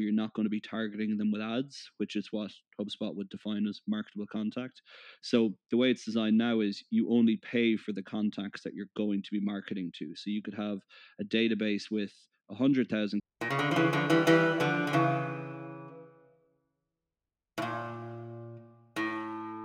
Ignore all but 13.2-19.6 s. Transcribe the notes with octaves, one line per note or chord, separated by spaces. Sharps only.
A#2
C#3
D3
F3
C#3 E3
D3 F3
E3 G3
E3 G3
D3 F3
D3
C#3 E3
A2
A#2
A2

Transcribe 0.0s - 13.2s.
you're not going to be targeting them with ads, which is what HubSpot would define as marketable contact. So the way it's designed now is you only pay for the contacts that you're going to be marketing to. So you could have a database with 100,000